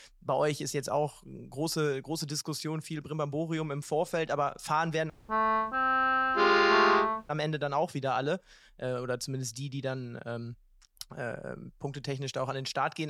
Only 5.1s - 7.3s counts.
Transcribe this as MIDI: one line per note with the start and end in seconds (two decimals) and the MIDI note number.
5.31 5.65 57
5.73 6.42 60
6.37 7.01 56
6.37 7.01 65
6.37 7.01 67
6.70 7.15 57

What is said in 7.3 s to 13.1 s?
am Ende dann auch wieder alle. Äh, oder zumindest die, die dann ähm, äh, punktetechnisch da auch an den Start gehen.